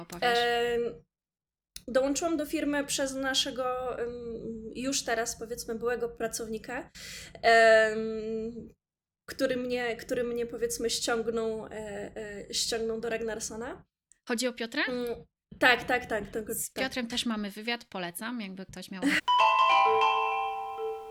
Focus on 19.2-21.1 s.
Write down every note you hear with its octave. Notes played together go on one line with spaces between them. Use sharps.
B5
E5 A5 C6
C6
G5 B5
A4
A5 C6
G5
A4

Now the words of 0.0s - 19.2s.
opowiesz. E, dołączyłam do firmy przez naszego już teraz powiedzmy byłego pracownika, który mnie, który mnie powiedzmy ściągnął, e, e, ściągnął do Ragnarsona. Chodzi o Piotra? Mm, tak, tak, tak. To, Z tak. Piotrem też mamy wywiad, polecam, jakby ktoś miał